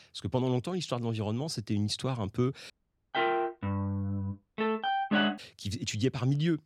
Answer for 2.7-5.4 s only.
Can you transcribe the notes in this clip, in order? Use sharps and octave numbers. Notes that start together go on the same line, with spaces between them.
F4 A#4 E5 G5
G2
A3 A4
G5
G#3 D4 C#5 E5 F#5